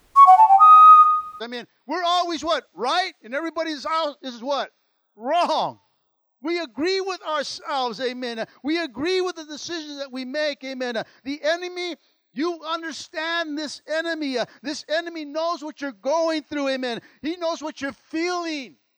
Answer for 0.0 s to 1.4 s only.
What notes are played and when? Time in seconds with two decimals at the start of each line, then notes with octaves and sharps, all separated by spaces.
0.16 C#6
0.27 F#5
0.38 A5
0.49 G5
0.59 D#6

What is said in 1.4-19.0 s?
I mean, we're always what? Right? And everybody's else is what? Wrong. We agree with ourselves, amen. We agree with the decisions that we make, amen. The enemy, you understand this enemy. Uh, this enemy knows what you're going through, amen. He knows what you're feeling